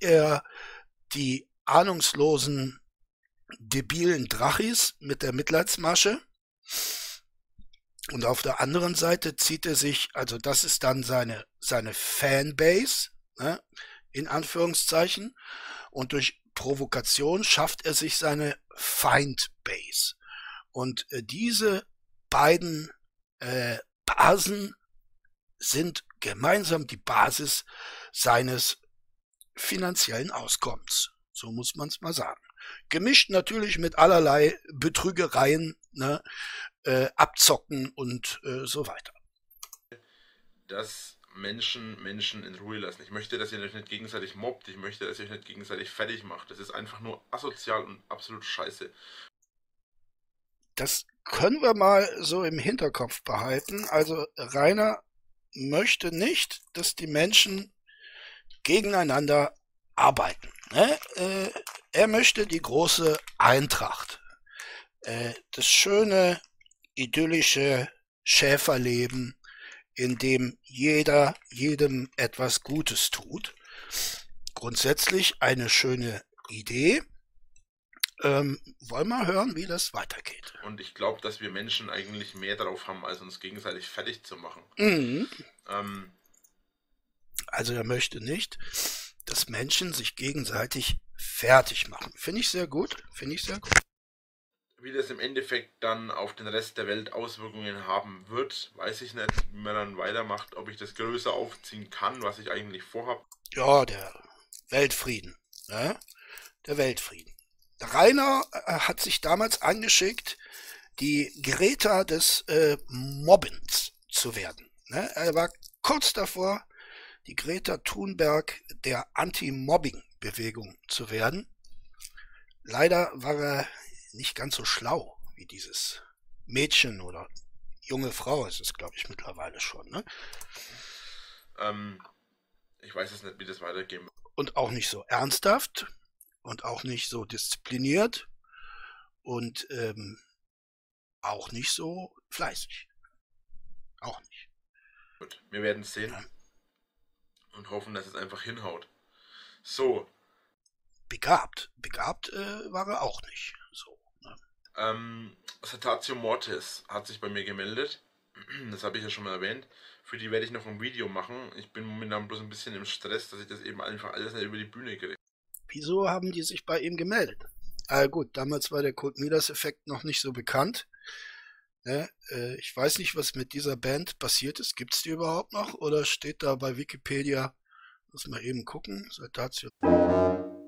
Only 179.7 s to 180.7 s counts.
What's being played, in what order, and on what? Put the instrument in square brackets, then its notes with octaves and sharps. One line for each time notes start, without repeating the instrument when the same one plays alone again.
[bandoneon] F2 [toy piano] D4 F4 A#4 D#5
[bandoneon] F#2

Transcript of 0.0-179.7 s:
er die ahnungslosen, debilen Drachis mit der Mitleidsmasche. Und auf der anderen Seite zieht er sich, also das ist dann seine, seine Fanbase, ne, in Anführungszeichen. Und durch Provokation schafft er sich seine Feindbase. Und äh, diese beiden äh, Basen sind gemeinsam die Basis seines finanziellen Auskommens. So muss man es mal sagen. Gemischt natürlich mit allerlei Betrügereien, ne? Äh, Abzocken und äh, so weiter. Dass Menschen Menschen in Ruhe lassen. Ich möchte, dass ihr euch nicht gegenseitig mobbt. Ich möchte, dass ihr euch nicht gegenseitig fertig macht. Das ist einfach nur asozial und absolut scheiße. Das können wir mal so im Hinterkopf behalten. Also Rainer möchte nicht, dass die Menschen gegeneinander arbeiten. Ne? Äh, er möchte die große Eintracht. Äh, das schöne, idyllische Schäferleben, in dem jeder jedem etwas Gutes tut. Grundsätzlich eine schöne Idee. Ähm, wollen wir hören, wie das weitergeht. Und ich glaube, dass wir Menschen eigentlich mehr darauf haben, als uns gegenseitig fertig zu machen. Mhm. Ähm, also er möchte nicht, dass Menschen sich gegenseitig fertig machen. Finde ich sehr gut. Finde ich sehr gut. Wie das im Endeffekt dann auf den Rest der Welt Auswirkungen haben wird, weiß ich nicht, wie man dann weitermacht, ob ich das größer aufziehen kann, was ich eigentlich vorhabe. Ja, der Weltfrieden. Ne? Der Weltfrieden. Rainer äh, hat sich damals angeschickt, die Greta des äh, Mobbens zu werden. Ne? Er war kurz davor, die Greta Thunberg der Anti-Mobbing-Bewegung zu werden. Leider war er nicht ganz so schlau wie dieses Mädchen oder junge Frau ist es, glaube ich, mittlerweile schon. Ne? Ähm, ich weiß jetzt nicht, wie das weitergehen Und auch nicht so ernsthaft und auch nicht so diszipliniert und ähm, auch nicht so fleißig. Auch nicht. Gut, wir werden es sehen. Ja. Und hoffen, dass es einfach hinhaut. So. Begabt. Begabt äh, war er auch nicht. So. Ähm, Cetatio Mortis hat sich bei mir gemeldet. Das habe ich ja schon mal erwähnt. Für die werde ich noch ein Video machen. Ich bin momentan bloß ein bisschen im Stress, dass ich das eben einfach alles nicht über die Bühne kriege. Wieso haben die sich bei ihm gemeldet? Ah gut, damals war der Code Midas Effekt noch nicht so bekannt. Ne? Äh, ich weiß nicht, was mit dieser Band passiert ist. Gibt es die überhaupt noch? Oder steht da bei Wikipedia? Lass mal eben gucken. Saltatio